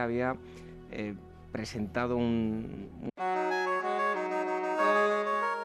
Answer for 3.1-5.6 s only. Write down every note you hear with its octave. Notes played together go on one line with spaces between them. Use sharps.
F#3 F#4
D#4
G#5
C#5
G#3 F#4
C#5
F#3 D#4
D#4
D#4
D#4
G#3 C#5
G#4
C#5
C#5
A#4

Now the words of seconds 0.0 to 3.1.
Había presentado un,